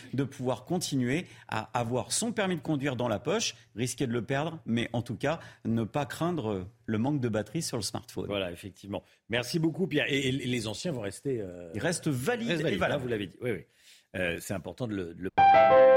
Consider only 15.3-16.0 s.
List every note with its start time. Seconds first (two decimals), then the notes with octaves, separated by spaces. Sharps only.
15.38 G5
15.54 E5
15.70 C5